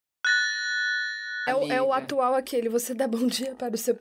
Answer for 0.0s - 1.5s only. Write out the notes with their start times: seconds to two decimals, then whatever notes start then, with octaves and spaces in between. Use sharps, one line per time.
0.25 F#6 A6 A#6